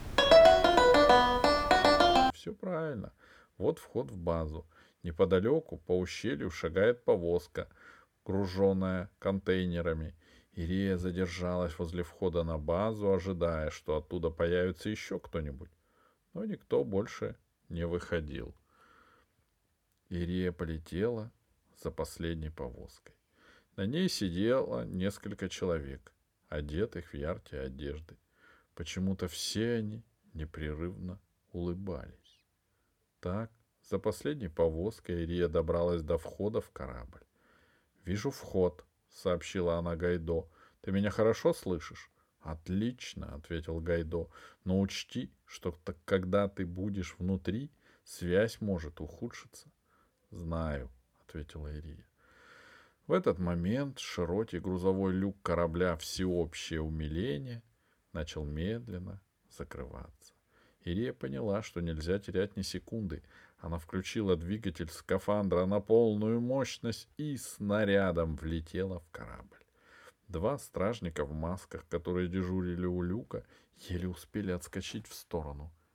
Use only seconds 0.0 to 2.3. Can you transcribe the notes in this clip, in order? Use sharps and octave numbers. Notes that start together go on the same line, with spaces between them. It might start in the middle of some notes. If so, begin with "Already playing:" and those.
C#5
E5
F#4
F4
B4
D4
B3
D4
F#4
D4
F4
C4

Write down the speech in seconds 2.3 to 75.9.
Все правильно. Вот вход в базу. Неподалеку по ущелью шагает повозка, груженная контейнерами— Ирия задержалась возле входа на базу, ожидая, что оттуда появится еще кто-нибудь. Но никто больше не выходил. Ирия полетела за последней повозкой. На ней сидело несколько человек, одетых в яркие одежды. Почему-то все они непрерывно улыбались. Так, за последней повозкой Ирия добралась до входа в корабль. «Вижу вход»,— сообщила она Гайдо. «Ты меня хорошо слышишь?» «Отлично»,— ответил Гайдо. «Но учти, что когда ты будешь внутри, связь может ухудшиться». «Знаю»,— ответила Ирия. В этот момент широкий грузовой люк корабля «Всеобщее умиление» начал медленно закрываться. Ирия поняла, что нельзя терять ни секунды. Она включила двигатель скафандра на полную мощность и снарядом влетела в корабль. Два стражника в масках, которые дежурили у люка, еле успели отскочить в сторону.